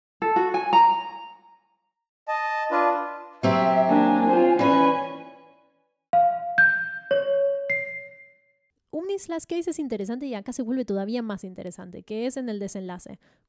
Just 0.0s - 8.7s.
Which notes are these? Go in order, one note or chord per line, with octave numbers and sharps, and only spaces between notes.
A4
F#4
G#5
A#5
D#5 A5
D4 F4 B4
F#3 C4 G4 E5
A#3 D4 G#5
F4 C5
E3 C#4 B4 D5 G#5
F5
G6
C#5
C7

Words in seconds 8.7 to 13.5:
Umnis Last Case es interesante y acá se vuelve todavía más interesante, que es en el desenlace.